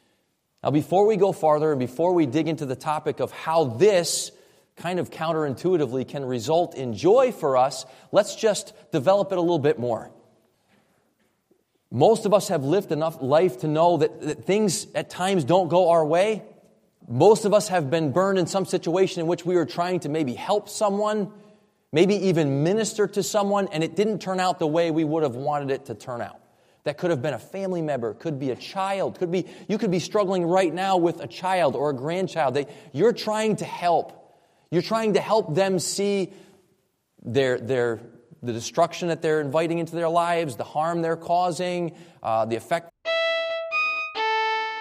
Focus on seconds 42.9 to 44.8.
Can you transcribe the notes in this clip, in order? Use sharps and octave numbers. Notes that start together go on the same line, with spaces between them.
E5
D#6
A4